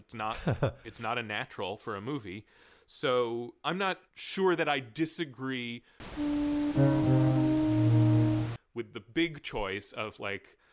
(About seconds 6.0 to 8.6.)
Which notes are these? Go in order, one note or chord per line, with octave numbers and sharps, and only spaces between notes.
D4
C#3 D#4
C3
D#4
A#2
D#4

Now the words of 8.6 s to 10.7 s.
with the big choice of like,